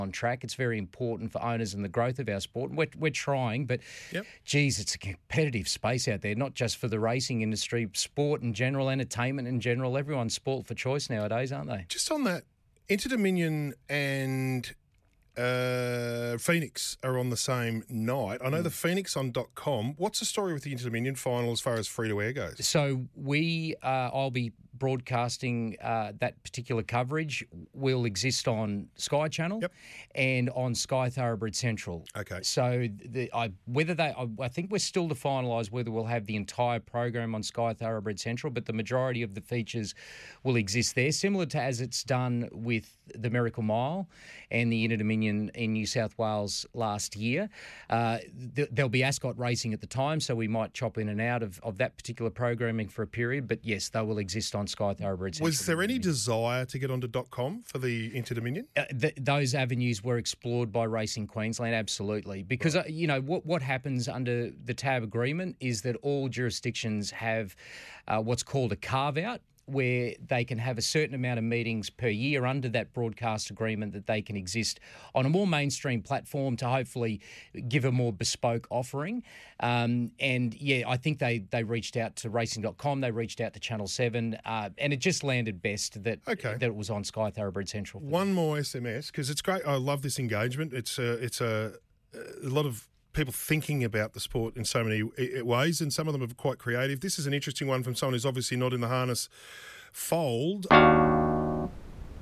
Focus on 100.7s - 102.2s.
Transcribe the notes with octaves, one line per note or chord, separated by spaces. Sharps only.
D#2 D4 F#4 F5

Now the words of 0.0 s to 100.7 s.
on track. It's very important for owners and the growth of our sport. We're, we're trying, but yep. geez, it's a competitive space out there, not just for the racing industry, sport in general, entertainment in general. Everyone's sport for choice nowadays, aren't they? Just on that, Inter Dominion and uh, Phoenix are on the same night. I know mm. the Phoenix on .com. What's the story with the Inter Dominion final as far as free to air goes? So we, uh, I'll be broadcasting uh, that particular coverage will exist on Sky Channel yep. and on Sky Thoroughbred Central. Okay. So the, I, whether they, I, I, think we're still to finalise whether we'll have the entire program on Sky Thoroughbred Central, but the majority of the features will exist there, similar to as it's done with the Miracle Mile and the Inter Dominion in New South Wales last year. Uh, th- there'll be Ascot racing at the time, so we might chop in and out of, of that particular programming for a period, but yes, they will exist on on Sky Thoroughbreds. Was there any desire to get onto .com for the Inter Dominion? Uh, th- those avenues were explored by Racing Queensland, absolutely. Because, right. uh, you know, what, what happens under the TAB agreement is that all jurisdictions have uh, what's called a carve out where they can have a certain amount of meetings per year under that broadcast agreement that they can exist on a more mainstream platform to hopefully give a more bespoke offering. Um, and yeah, I think they they reached out to racing.com, they reached out to Channel 7, uh, and it just landed best that, okay. that it was on Sky Thoroughbred Central. One more SMS because it's great. I love this engagement. It's a, it's a, a lot of people thinking about the sport in so many ways, and some of them are quite creative. This is an interesting one from someone who's obviously not in the harness fold.